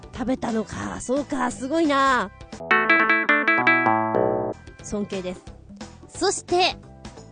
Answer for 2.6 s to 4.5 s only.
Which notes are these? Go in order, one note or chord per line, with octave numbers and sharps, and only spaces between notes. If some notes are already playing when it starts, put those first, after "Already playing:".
Already playing: E2
A3 F#4
E4
A3
E4
A3 D4
E4
B2
E4
A2
B1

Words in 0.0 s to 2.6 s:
食べたのか、そうか、すごいな